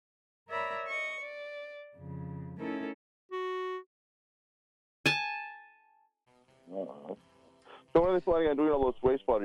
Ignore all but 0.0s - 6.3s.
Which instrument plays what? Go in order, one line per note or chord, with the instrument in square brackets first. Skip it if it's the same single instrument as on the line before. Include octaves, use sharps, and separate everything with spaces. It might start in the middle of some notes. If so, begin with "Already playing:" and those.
[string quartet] A#4 C#5 D5 E5 A#5 B5
D#5 C#6
D5
F2 C#3
A3 C#4 D#4 E4 A4 A#4
[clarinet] F#4
[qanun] G#5 A5